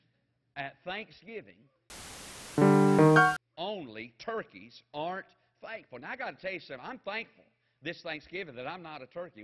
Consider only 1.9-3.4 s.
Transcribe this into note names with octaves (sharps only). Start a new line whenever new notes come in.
D3 G3
D#3
F#5 C#6 F6 G6